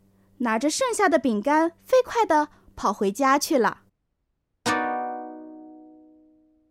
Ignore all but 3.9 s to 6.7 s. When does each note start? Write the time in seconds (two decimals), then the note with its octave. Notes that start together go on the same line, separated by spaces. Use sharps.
4.66 B3 D#4 F#4 D5